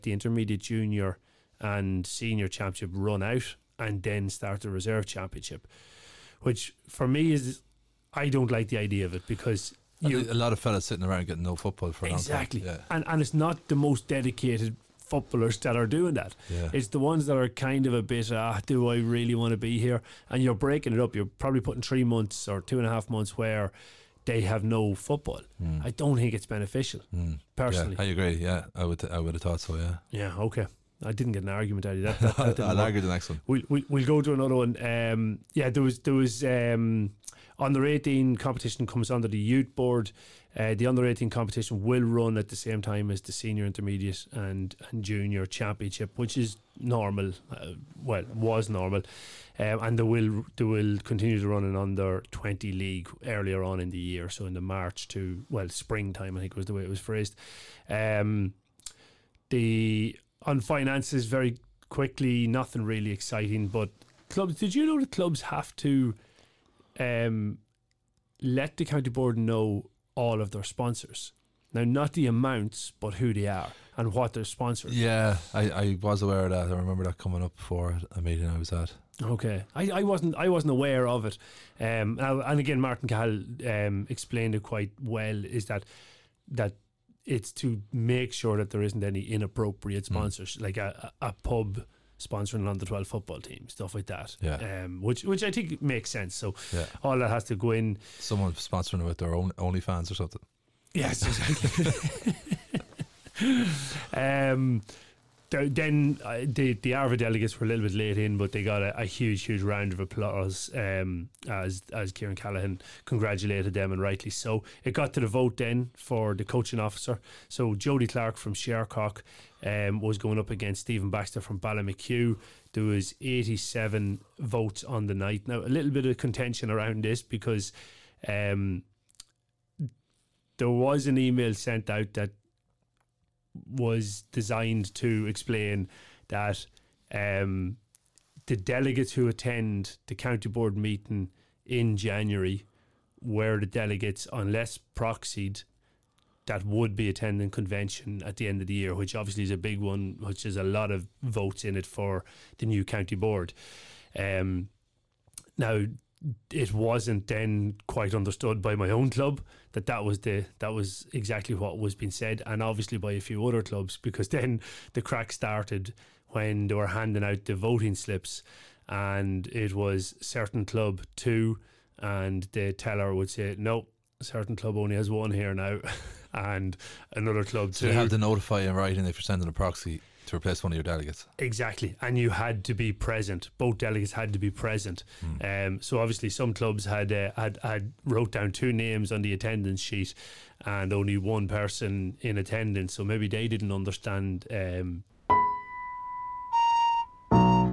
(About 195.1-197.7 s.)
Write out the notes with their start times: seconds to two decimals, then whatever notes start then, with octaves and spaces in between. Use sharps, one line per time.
195.30 B5
196.52 A#5
197.31 B1 A#5